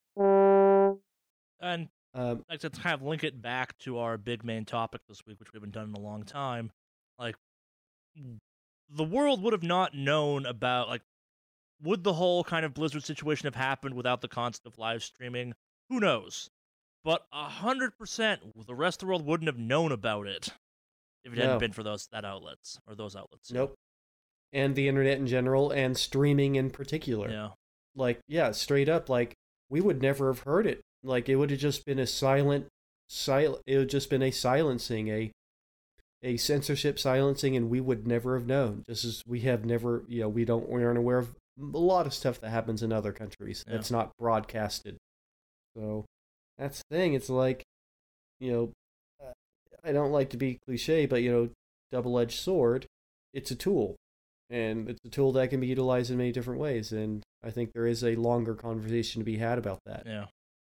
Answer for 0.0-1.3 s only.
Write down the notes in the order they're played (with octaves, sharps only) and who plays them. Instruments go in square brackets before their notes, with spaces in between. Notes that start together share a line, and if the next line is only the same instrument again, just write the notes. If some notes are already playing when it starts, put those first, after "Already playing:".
[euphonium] G3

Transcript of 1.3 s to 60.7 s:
And Um, like to kind of link it back to our big main topic this week, which we haven't done in a long time, like the world would have not known about like would the whole kind of Blizzard situation have happened without the concept of live streaming? Who knows? But a hundred percent, the rest of the world wouldn't have known about it if it hadn't been for those that outlets or those outlets. nope. And the internet in general, and streaming in particular. Yeah. like yeah straight up like we would never have heard it like it would have just been a silent silent it would just been a silencing a a censorship silencing and we would never have known. Just as we have never you know we don't we aren't aware of a lot of stuff that happens in other countries Yeah. that's not broadcasted. So that's the thing. It's like you know uh, i don't like to be cliche but you know double-edged sword it's a tool. And it's a tool that can be utilized in many different ways. And i think there is a longer conversation to be had about that. Yeah.